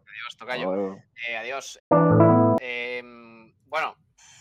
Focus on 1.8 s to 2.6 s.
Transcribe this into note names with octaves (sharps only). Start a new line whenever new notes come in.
E3 D4
A2
E4
B3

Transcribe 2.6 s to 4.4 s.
Eh, bueno,